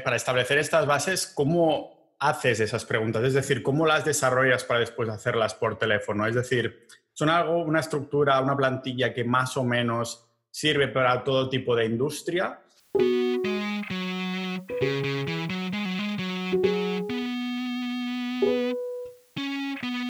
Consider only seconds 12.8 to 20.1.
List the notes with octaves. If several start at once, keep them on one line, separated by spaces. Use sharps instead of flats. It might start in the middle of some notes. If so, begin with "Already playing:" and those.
G#4
B3 F#4
G#3
F#3
B4
C#3 G#4
C#3
E3
F#3
G#3
F#3
G#3
F#3
F#4
F#3 G#4
B3
G#4
B4
C#4
B3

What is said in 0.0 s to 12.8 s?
para establecer estas bases, ¿cómo haces esas preguntas? Es decir, ¿cómo las desarrollas para después hacerlas por teléfono? Es decir, ¿son algo, una estructura, una plantilla que más o menos sirve para todo tipo de industria